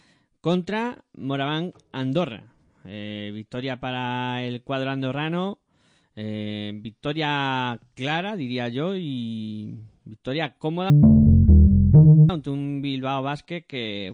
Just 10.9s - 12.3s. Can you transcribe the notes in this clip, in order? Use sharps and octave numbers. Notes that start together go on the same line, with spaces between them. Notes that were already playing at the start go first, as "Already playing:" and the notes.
Already playing: D3
F1 A3
F1
D#2 G3
F1
D3 D#3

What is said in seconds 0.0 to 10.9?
contra Moraván Andorra. Eh, victoria para el cuadro andorrano, eh, victoria clara, diría yo, y victoria cómoda